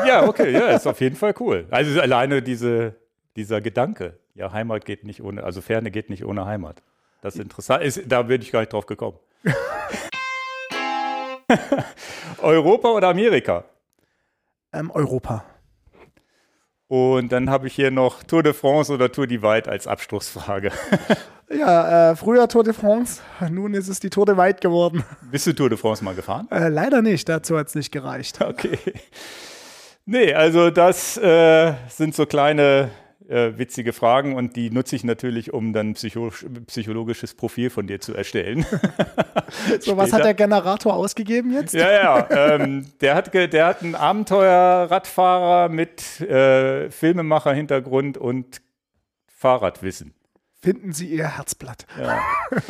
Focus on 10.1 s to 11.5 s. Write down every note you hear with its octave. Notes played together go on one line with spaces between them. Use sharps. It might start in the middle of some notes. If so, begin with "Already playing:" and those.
C5
C4 E4 G#4 C#5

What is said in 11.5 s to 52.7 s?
Europa oder Amerika? Ähm, Europa. Und dann habe ich hier noch Tour de France oder Tour Divide als Abschlussfrage. Ja, äh, früher Tour de France, nun ist es die Tour de Weit geworden. Bist du Tour de France mal gefahren? Äh, leider nicht, dazu hat es nicht gereicht. Okay. Nee, also das äh, sind so kleine äh, witzige Fragen und die nutze ich natürlich, um dann psycho psychologisches Profil von dir zu erstellen. So, was hat der Generator ausgegeben jetzt? Ja, ja. Ähm, der, hat der hat einen Abenteuer-Radfahrer mit äh, Filmemacher-Hintergrund und Fahrradwissen. Finden Sie Ihr Herzblatt.